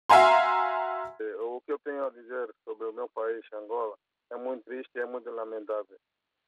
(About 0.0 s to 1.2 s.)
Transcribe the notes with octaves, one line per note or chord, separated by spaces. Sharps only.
F#4 E5 F5 G#5 A#5 C6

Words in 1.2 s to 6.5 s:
o que eu tenho a dizer sobre o meu país, Angola, é muito triste e é muito lamentável.